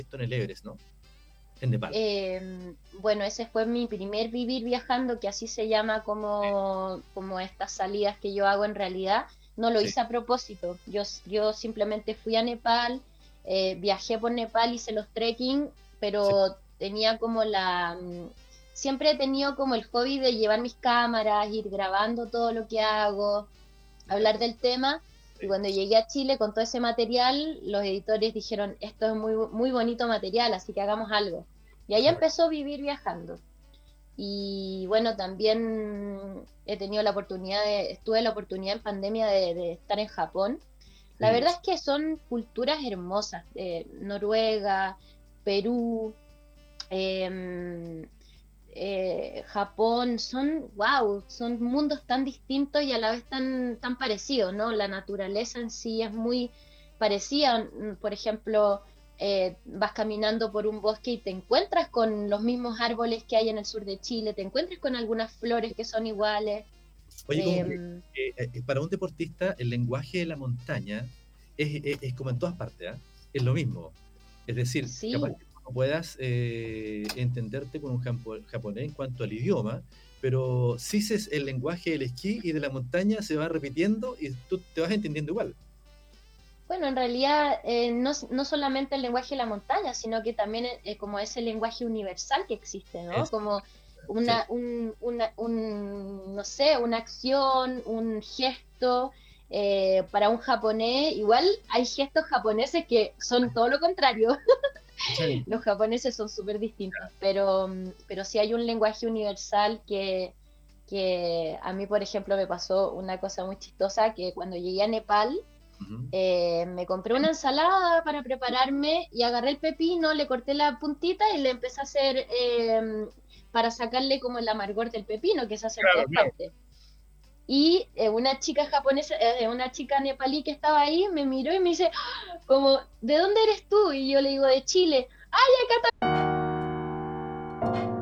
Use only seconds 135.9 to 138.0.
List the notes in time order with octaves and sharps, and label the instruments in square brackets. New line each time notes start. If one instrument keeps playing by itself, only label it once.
[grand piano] D#2 D#3 F#3 A#3 F#5
A#1 G#2 F#3 A#3 F5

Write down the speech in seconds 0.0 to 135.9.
esto en el Everest, ¿no? En Nepal. Em, bueno, ese fue mi primer vivir viajando, que así se llama como, como estas salidas que yo hago en realidad. No lo hice a propósito. Yo, yo simplemente fui a Nepal, eh, viajé por Nepal, hice los trekking, pero tenía como la... Mm, siempre he tenido como el hobby de llevar mis cámaras, ir grabando todo lo que hago hablar del tema. Y cuando llegué a Chile con todo ese material, los editores dijeron, esto es muy, muy bonito material, así que hagamos algo. Y ahí empezó a vivir viajando. Y bueno, también he tenido la oportunidad de, estuve la oportunidad en pandemia de, estar en Japón. La verdad es que son culturas hermosas, Noruega, Perú, eh, eh, Japón, son, wow, son mundos tan distintos y a la vez tan, tan parecidos, ¿no? La naturaleza en sí es muy parecida, por ejemplo, eh, vas caminando por un bosque y te encuentras con los mismos árboles que hay en el sur de Chile, te encuentras con algunas flores que son iguales. Oye, em, eh, para un deportista el lenguaje de la montaña es, como en todas partes, ¿ah? es lo mismo. Es decir, puedas eh, entenderte con un japonés en cuanto al idioma, pero si es el lenguaje del esquí y de la montaña se va repitiendo y tú te vas entendiendo igual. Bueno, en realidad eh, no, no, solamente el lenguaje de la montaña, sino que también eh, como ese lenguaje universal que existe, ¿no? Como una, un, una, un, no sé, una acción, un gesto, para un japonés, igual hay gestos japoneses que son todo lo contrario. Los japoneses son súper distintos, pero, pero sí hay un lenguaje universal que, que a mí, por ejemplo, me pasó una cosa muy chistosa, que cuando llegué a Nepal, eh, me compré una ensalada para prepararme y agarré el pepino, le corté la puntita y le empecé a hacer em, para sacarle como el amargor del pepino, que se hace en todas y eh, una chica japonesa, eh, una chica nepalí que estaba ahí, me miró y me dice, ¡Ah! como, ¿de dónde eres tú? Y yo le digo, de Chile. ¡Ay, acá